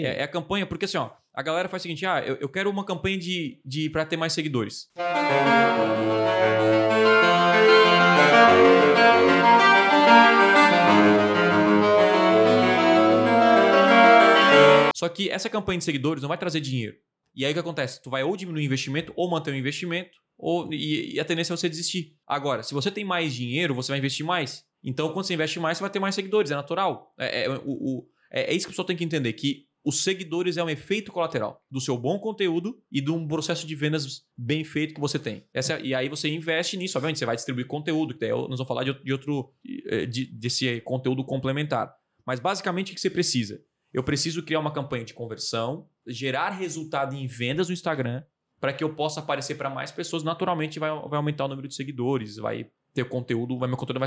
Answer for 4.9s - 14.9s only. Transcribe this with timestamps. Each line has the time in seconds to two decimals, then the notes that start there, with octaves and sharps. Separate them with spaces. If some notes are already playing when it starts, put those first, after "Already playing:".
4.99 F3
5.14 D4
5.29 C#3
5.46 A#3
5.62 F#3
5.77 A2
5.94 A2
6.10 A3
6.25 F#3
6.41 A2
6.57 A2
6.72 A3
6.89 A3
7.05 F4
7.21 F3
7.37 C4
7.53 A3
7.68 F4
7.85 F3
8.00 C4
8.16 D3
8.32 A#3
8.48 F#2
8.64 F3
8.79 D3
8.95 A#3
9.12 F#2
9.27 F3
9.43 A#3
9.59 G4
9.75 G3
9.90 D4
10.07 A#3
10.23 G4
10.38 G3
10.55 D4
10.70 F3
10.87 G#2
11.02 G#2
11.18 G#3
11.34 F3
11.50 G#2
11.65 G#2
11.82 G#3
11.98 F#3
12.13 E4
12.30 A2
12.45 B3
12.61 F#3
12.77 E4
12.94 A2
13.09 B3
13.25 A#3
13.40 E4
13.56 G3
13.73 C#4
13.88 A#3
14.04 E4
14.20 G3
14.36 C#4
14.52 D3
14.68 A#3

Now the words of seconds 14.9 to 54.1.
Só que essa campanha de seguidores não vai trazer dinheiro. E aí o que acontece? Tu vai ou diminuir o investimento, ou manter o investimento, ou, e, e a tendência é você desistir. Agora, se você tem mais dinheiro, você vai investir mais. Então, quando você investe mais, você vai ter mais seguidores, é natural. É, é, o, o- é, é isso que a pessoa tem que entender: que os seguidores é um efeito colateral do seu bom conteúdo e de um processo de vendas bem feito que você tem. Essa e aí você investe nisso, obviamente, você vai distribuir conteúdo, que daí nós vamos falar de, de outro, eh, de- desse conteúdo complementar. Mas basicamente o que você precisa? Eu preciso criar uma campanha de conversão, gerar resultado em vendas no Instagram, para que eu possa aparecer para mais pessoas. Naturalmente vai, vai aumentar o número de seguidores, vai ter conteúdo, vai, meu conteúdo vai